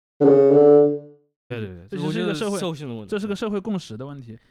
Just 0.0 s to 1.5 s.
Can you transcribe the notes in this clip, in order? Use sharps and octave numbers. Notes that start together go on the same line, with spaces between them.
D3
C#3
D3